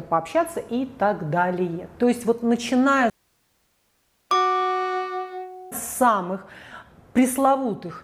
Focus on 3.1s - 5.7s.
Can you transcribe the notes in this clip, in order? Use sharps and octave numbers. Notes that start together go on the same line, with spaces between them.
F#4 D6